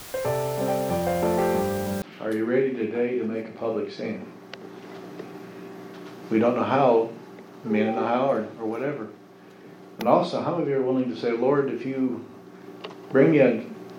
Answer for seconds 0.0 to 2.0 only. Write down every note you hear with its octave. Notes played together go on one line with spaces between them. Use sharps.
C5
C3 A4 D5
G3 C4
D5 G5
F2 D5 G5
C5 F5
F3 A3 A4 D5
G4 C5
G2
G3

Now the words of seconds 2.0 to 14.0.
Are you ready today to make a public stand? We don't know how, we may not know or whatever. And also, how many of you are willing to say, Lord, if you bring me a,